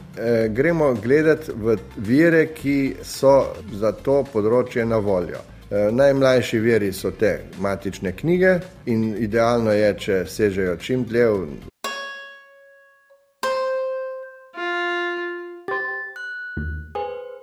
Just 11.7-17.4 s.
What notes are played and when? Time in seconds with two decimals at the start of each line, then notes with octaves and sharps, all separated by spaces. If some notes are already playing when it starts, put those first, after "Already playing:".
11.84 C#5
13.43 C5
14.55 F4
15.68 G4 C5 A6
16.16 F#6
16.57 D#2
16.95 G#4 B4 C5